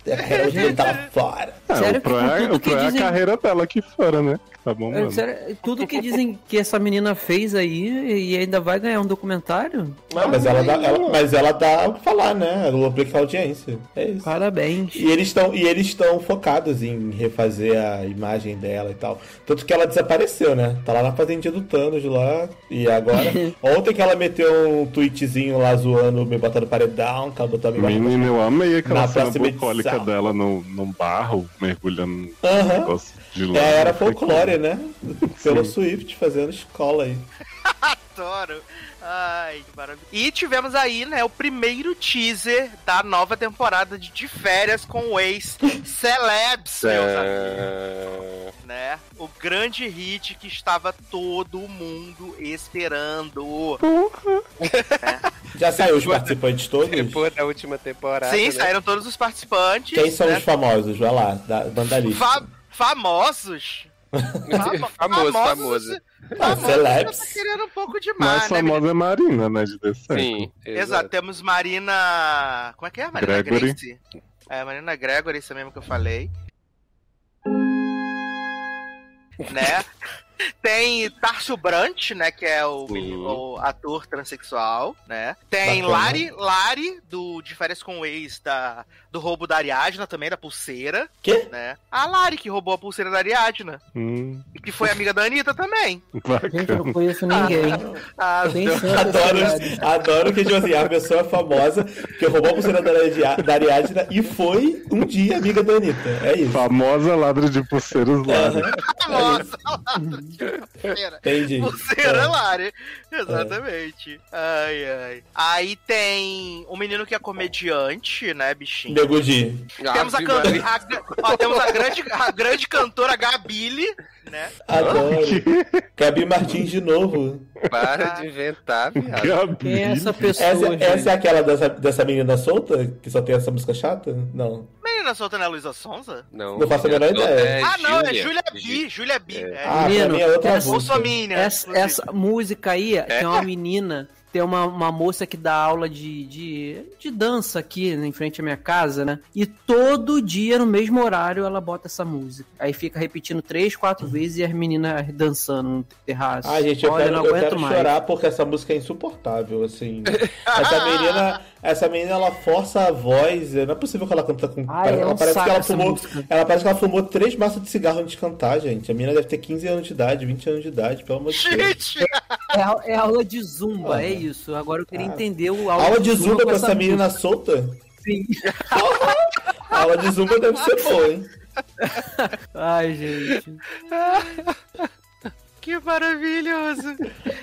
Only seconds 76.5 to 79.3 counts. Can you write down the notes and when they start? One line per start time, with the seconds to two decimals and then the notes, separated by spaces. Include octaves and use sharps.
77.46 G#3 C4 G#4 C5 G#5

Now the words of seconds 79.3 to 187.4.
né? Tem Tarso Brant, né? Que é o, o ator transexual, né? Tem Bacana. Lari, Lari, do De Férias com o Ex, da, do roubo da Ariadna, também da pulseira, Quê? né? A Lari, que roubou a pulseira da Ariadna. Hum, E que foi amiga da Anitta também. Gente, eu não bacana. conheço ninguém. Ah, santo Adoro, adoro que tipo assim, a pessoa famosa que roubou a pulseira da Ariadna- e foi um dia amiga da Anitta. É isso. Famosa ladra de pulseiros lá. né? Nossa, Lari, de pulseira. Entendi. Pulseira Lari. Exatamente. Ai, ai. Aí tem um menino que é comediante, né, bichinho? Negudi. Temos a, can- a- ó, temos a grande, a grande cantora Gabile, né? Adoro. Gabi Martins de novo. Para de inventar, viado. Gabi. Quem é essa pessoa, Essa, essa é aquela dessa, dessa menina solta que só tem essa música chata? Não. Menina solta na Luísa Sonza? Não, Não faço a menor outra ideia. é ah, não, é Júlia. B. Júlia B. É. Ah, Menino, é outra essa- música. Essa, essa música aí tem uma menina, tem uma, uma moça que dá aula de, de, de dança aqui né, em frente à minha casa, né? E todo dia, no mesmo horário, ela bota essa música. Aí fica repetindo três, quatro vezes e as meninas dançando no terraço. Ah, gente, eu Olha, quero, não eu aguento quero mais. chorar porque essa música é insuportável, assim. Essa menina, essa menina, ela força a voz. Não é possível que ela canta com. Ai, ela é um parece que ela essa fumou. música. Ela parece que ela fumou três maços de cigarro antes de cantar, gente. A menina deve ter 15 anos de idade, 20 anos de idade, pelo amor de Deus. Gente! É, é aula de zumba, Ah. é isso. Agora eu queria Ah. entender o Aula de zumba com pra essa menina música. solta? Sim. A aula de zumba deve ser boa, hein? Ai, gente. Que maravilhoso!